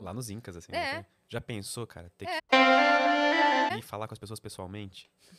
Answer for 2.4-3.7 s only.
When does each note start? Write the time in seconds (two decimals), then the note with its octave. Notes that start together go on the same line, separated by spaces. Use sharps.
2.52 C4 F5
2.78 D4
2.99 C4
3.06 D4
3.33 E4 A5
3.43 D4
3.52 C4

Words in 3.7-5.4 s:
que ir falar com as pessoas pessoalmente?